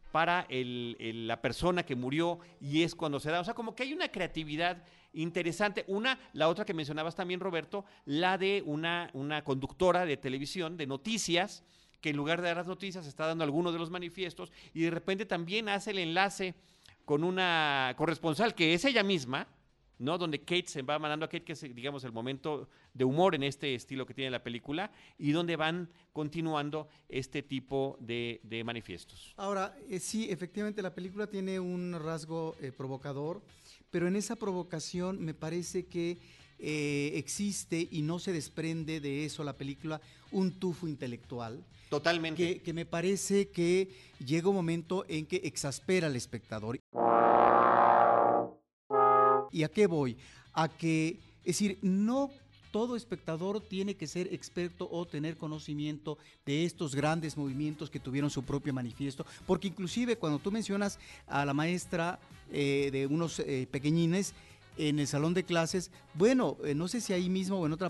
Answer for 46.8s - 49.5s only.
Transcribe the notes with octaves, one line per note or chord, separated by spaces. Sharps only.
B1 A#2
C3 G#4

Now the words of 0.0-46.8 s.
para la persona que murió y es cuando se da. O sea, como que hay una creatividad interesante. Una, la otra que mencionabas también, Roberto, la de una, una conductora de televisión, de noticias, que en lugar de dar las noticias está dando algunos de los manifiestos y de repente también hace el enlace con una corresponsal que es ella misma, ¿no? Donde Kate se va mandando a Kate, que es, digamos, el momento de humor en este estilo que tiene la película, y donde van continuando este tipo de, manifiestos. Ahora, eh, sí, efectivamente la película tiene un rasgo eh, provocador, pero en esa provocación me parece que eh, existe y no se desprende de eso la película un tufo intelectual. Totalmente. Que, que, me parece que llega un momento en que exaspera al espectador.